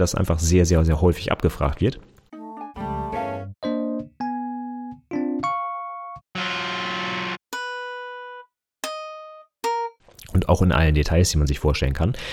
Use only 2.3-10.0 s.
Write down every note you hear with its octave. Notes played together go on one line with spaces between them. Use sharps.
A3 D#4
D4 G#5
C#2 F3 G3 A3 B5
E2 G2 C#4 A#4 E5 F5
A#3 D4 C5 D#5
B3 G#5
C4 D4 F4
F5 C#6
F#3 F4
B4
D#5
A#4